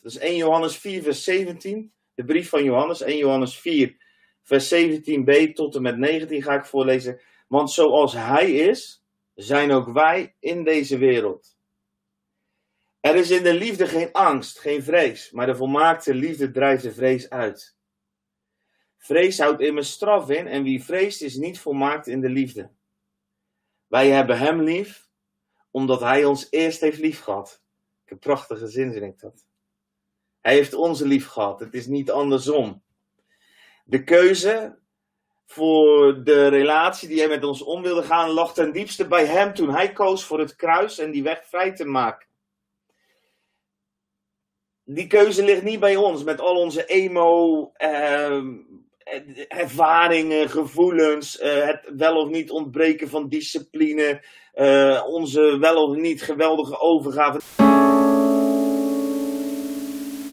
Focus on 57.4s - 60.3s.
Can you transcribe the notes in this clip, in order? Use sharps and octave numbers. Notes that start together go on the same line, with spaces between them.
A3 C#4 D4 G#4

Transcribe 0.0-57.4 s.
Dat is 1 Johannes 4, vers 17. De brief van Johannes, 1 Johannes 4, vers 17b tot en met 19 ga ik voorlezen. Want zoals Hij is, zijn ook wij in deze wereld. Er is in de liefde geen angst, geen vrees, maar de volmaakte liefde drijft de vrees uit. Vrees houdt immers straf in en wie vreest is niet volmaakt in de liefde. Wij hebben Hem lief omdat hij ons eerst heeft lief gehad. Een prachtige zin vind ik dat. Hij heeft ons lief gehad. Het is niet andersom. De keuze voor de relatie die hij met ons om wilde gaan, lag ten diepste bij hem toen hij koos voor het kruis en die weg vrij te maken. Die keuze ligt niet bij ons met al onze emo, eh, ervaringen, gevoelens, eh, het wel of niet ontbreken van discipline, uh, onze wel of niet geweldige overgave.